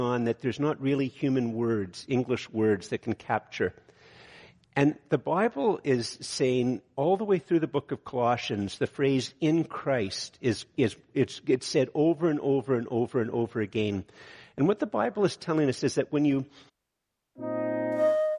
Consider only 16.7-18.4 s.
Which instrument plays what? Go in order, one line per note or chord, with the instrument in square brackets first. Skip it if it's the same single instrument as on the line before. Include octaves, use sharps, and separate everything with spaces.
[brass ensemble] A#2 C4 D#4
[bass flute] D#5